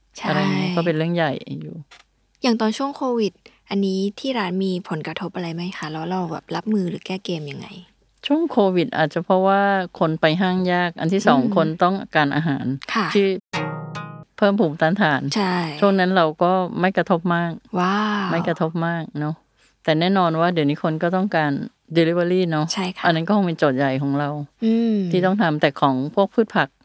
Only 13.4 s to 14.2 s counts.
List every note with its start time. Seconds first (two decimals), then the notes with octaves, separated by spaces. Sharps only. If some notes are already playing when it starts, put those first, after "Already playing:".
13.53 B2 D#3 F3 F#3 G#4 A#4
13.95 G#3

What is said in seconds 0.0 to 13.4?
ใช่อะไรนี้ก็เป็นเรื่องใหญ่อยู่อย่างตอนช่วงโควิดอันนี้ที่ร้านมีผลกระทบอะไรไหมคะแล้วเราแบบรับมือหรือแก้เกมยังไงช่วงโควิด อาจจะเพราะว่าคนไปห้างยาก อันที่สองอืมคนต้องการอาหารค่ะที่